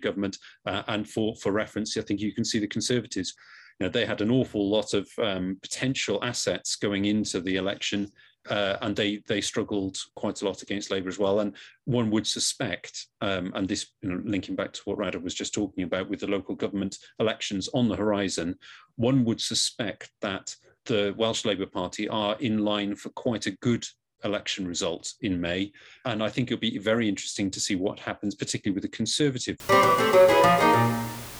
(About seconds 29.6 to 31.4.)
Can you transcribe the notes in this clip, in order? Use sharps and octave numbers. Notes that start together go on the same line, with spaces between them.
G3 C4
E3
A3 C4
F#3
B3 E4 G#4
F3
A#3 D#4 G#4
A#2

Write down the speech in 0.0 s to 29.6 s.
government. Uh, and for, for reference, I think you can see the Conservatives you know, they had an awful lot of um, potential assets going into the election, uh, and they they struggled quite a lot against Labour as well. And one would suspect, um, and this you know, linking back to what Radha was just talking about with the local government elections on the horizon, one would suspect that the Welsh Labour Party are in line for quite a good election result in May. And I think it'll be very interesting to see what happens, particularly with the Conservative